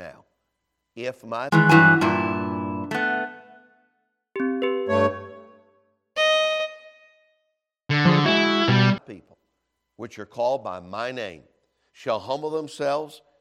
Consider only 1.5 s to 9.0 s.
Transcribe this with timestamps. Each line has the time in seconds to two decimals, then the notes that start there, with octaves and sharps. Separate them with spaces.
1.52 D#3 E3 G#3
1.69 G2 E3 F#3 G#5
2.01 G2 A#2 E4
2.91 A3 B3
4.36 C4 G4
4.62 G4 B4
4.88 G2 A3 C#5
6.17 D#5
7.90 D3
8.05 F3 F4 G#4
8.26 G#3 E4 F#4
8.68 B2 G3